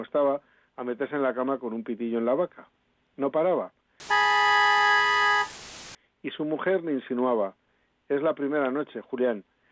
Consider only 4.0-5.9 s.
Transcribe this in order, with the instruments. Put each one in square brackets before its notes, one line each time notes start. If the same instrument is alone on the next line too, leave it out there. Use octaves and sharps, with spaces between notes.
[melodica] G#4 G#5 A5 B5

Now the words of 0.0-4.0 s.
estaba a meterse en la cama con un pitillo en la vaca. No paraba,